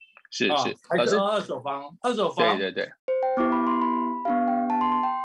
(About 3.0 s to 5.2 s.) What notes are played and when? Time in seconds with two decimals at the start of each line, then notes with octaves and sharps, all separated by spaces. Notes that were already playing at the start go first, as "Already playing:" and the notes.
3.08 C5
3.23 G5
3.37 B3 E4 G4 D6
3.52 B5
3.67 C6
3.82 B5
4.25 B3 D4 G4 F5
4.48 G5
4.70 A5
4.81 C6
4.92 C6
5.03 G5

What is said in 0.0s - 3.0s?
是是，还是二手房，二手房，对对对。